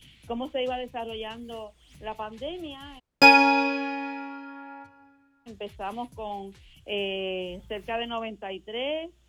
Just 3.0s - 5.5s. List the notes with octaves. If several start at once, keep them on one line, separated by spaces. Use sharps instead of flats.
C#4 A#4 G#5 D#7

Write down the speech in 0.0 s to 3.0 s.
cómo se iba desarrollando la pandemia.